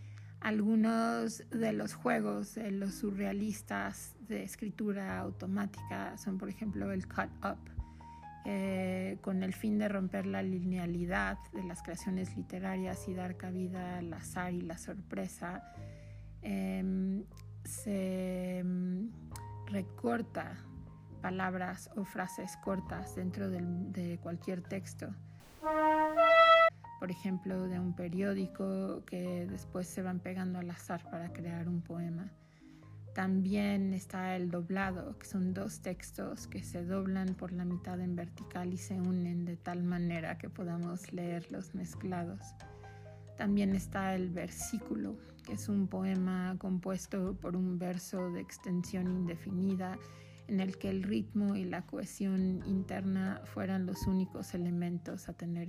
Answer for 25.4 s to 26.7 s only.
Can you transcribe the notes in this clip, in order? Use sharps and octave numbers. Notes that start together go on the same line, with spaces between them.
D#4
E5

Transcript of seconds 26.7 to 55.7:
por ejemplo, de un periódico que después se van pegando al azar para crear un poema. También está el doblado, que son dos textos que se doblan por la mitad en vertical y se unen de tal manera que podamos leerlos mezclados. También está el versículo, que es un poema compuesto por un verso de extensión indefinida en el que el ritmo y la cohesión interna fueran los únicos elementos a tener